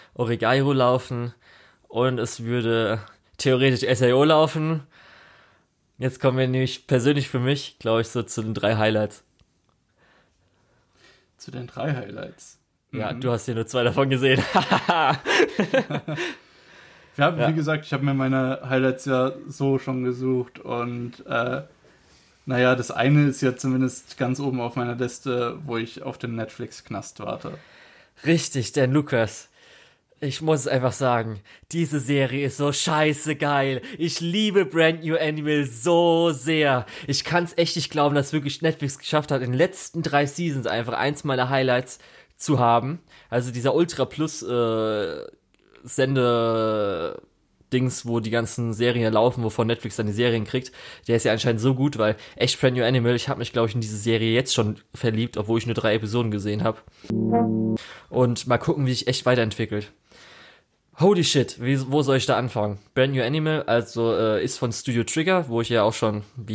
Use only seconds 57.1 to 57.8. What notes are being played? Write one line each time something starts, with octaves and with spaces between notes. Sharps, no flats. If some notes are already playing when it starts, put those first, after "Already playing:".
Already playing: A2 F#3
A#3